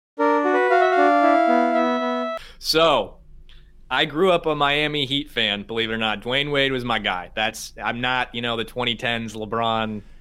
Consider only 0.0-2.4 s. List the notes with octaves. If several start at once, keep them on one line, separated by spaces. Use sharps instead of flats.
D4 A#4
F#4
B4
F#4 F5
E5
F5
D4
E4
B3
B3 E5
B3